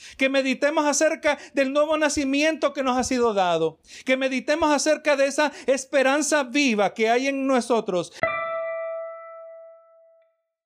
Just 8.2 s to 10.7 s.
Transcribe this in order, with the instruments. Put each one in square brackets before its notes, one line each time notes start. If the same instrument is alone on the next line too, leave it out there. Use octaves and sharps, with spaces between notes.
[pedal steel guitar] E5 D6